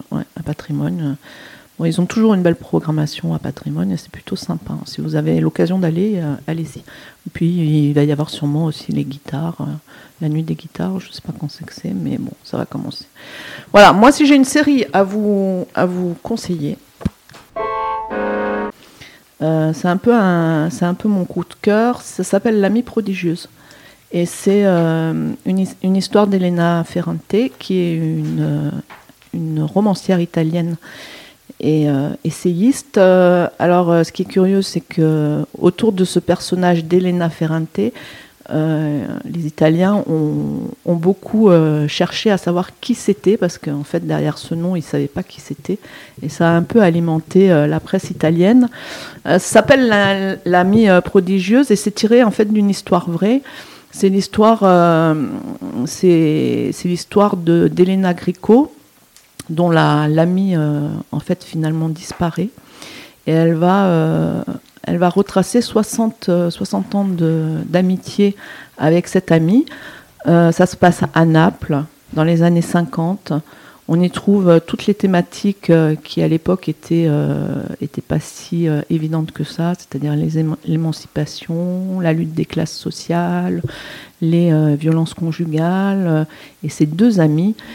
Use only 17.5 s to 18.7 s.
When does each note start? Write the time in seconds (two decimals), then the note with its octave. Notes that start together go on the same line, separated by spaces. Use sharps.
17.56 A4 C5 E5 C#6
18.10 G#3 A#3 C#4 D#4 F#4 C5